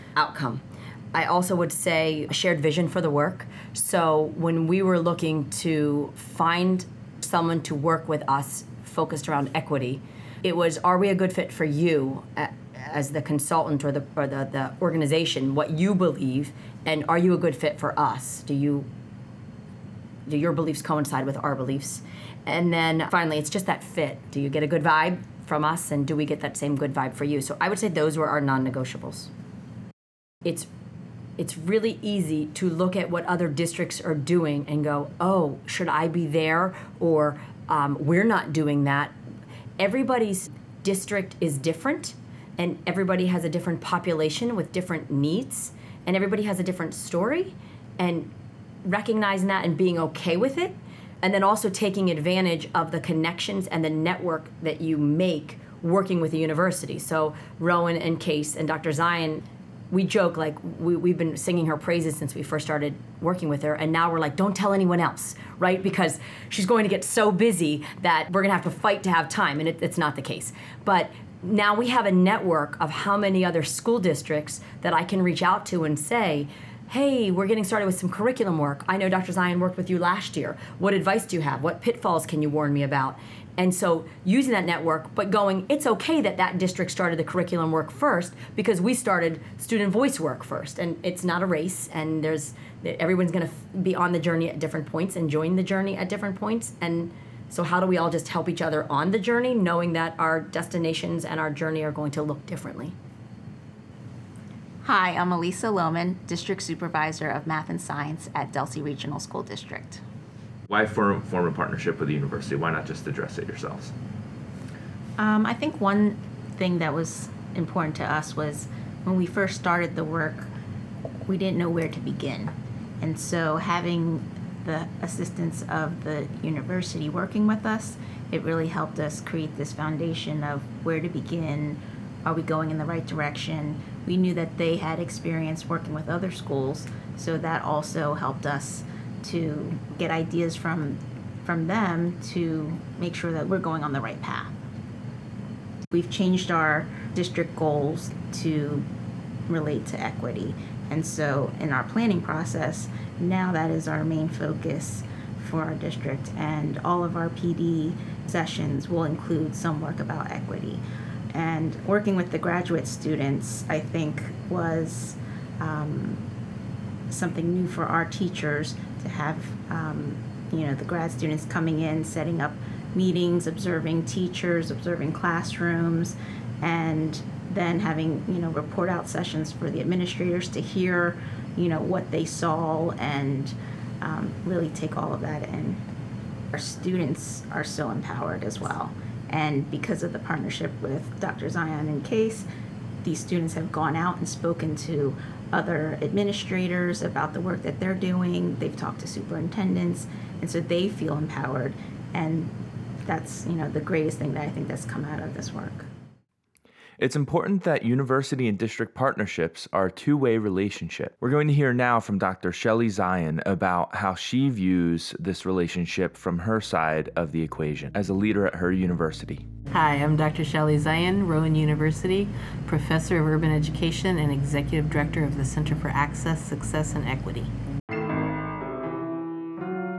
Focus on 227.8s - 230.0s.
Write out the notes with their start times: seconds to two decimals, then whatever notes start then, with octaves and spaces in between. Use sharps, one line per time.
227.89 A2 D#3 C7 E7
228.09 G#1
228.61 C3
228.83 E3
229.57 F#3 F4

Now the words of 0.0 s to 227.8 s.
outcome. I also would say a shared vision for the work. So when we were looking to find someone to work with us focused around equity. It was, are we a good fit for you as the consultant or the or the, the organization? What you believe, and are you a good fit for us? Do you do your beliefs coincide with our beliefs? And then finally, it's just that fit. Do you get a good vibe from us, and do we get that same good vibe for you? So I would say those were our non-negotiables. It's it's really easy to look at what other districts are doing and go, oh, should I be there? Or um, we're not doing that. Everybody's district is different, and everybody has a different population with different needs, and everybody has a different story. And recognizing that and being okay with it, and then also taking advantage of the connections and the network that you make working with the university. So, Rowan and Case and Dr. Zion we joke like we, we've been singing her praises since we first started working with her and now we're like don't tell anyone else right because she's going to get so busy that we're going to have to fight to have time and it, it's not the case but now we have a network of how many other school districts that i can reach out to and say hey, we're getting started with some curriculum work. I know Dr. Zion worked with you last year. What advice do you have? What pitfalls can you warn me about? And so using that network, but going, it's okay that that district started the curriculum work first because we started student voice work first. And it's not a race, and there's everyone's going to be on the journey at different points and join the journey at different points. And so, how do we all just help each other on the journey, knowing that our destinations and our journey are going to look differently? Hi, I'm Elisa Lohman, District Supervisor of Math and Science at Delsea Regional School District. Why form, form a partnership with the university? Why not just address it yourselves? Um, I think one thing that was important to us was when we first started the work, we didn't know where to begin. And so having the assistance of the university working with us, it really helped us create this foundation of where to begin. Are we going in the right direction? We knew that they had experience working with other schools, so that also helped us to get ideas from from them to make sure that we're going on the right path. We've changed our district goals to relate to equity. And so in our planning process, now that is our main focus for our district and all of our PD sessions will include some work about equity. And working with the graduate students, I think, was um, something new for our teachers to have um, you know the grad students coming in setting up meetings observing teachers observing classrooms and then having you know report out sessions for the administrators to hear you know what they saw and um, really take all of that in. Our students are so empowered as well. And because of the partnership with dr zion and case these students have gone out and spoken to other administrators about the work that they're doing. They've talked to superintendents, and so they feel empowered. And that's you know the greatest thing that I think that's come out of this work. It's important that university and district partnerships are a two way relationship. We're going to hear now from Dr. Shelley Zion about how she views this relationship from her side of the equation as a leader at her university. Hi, I'm Dr. Shelley Zion, Rowan University, Professor of Urban Education and Executive Director of the Center for Access, Success, and Equity.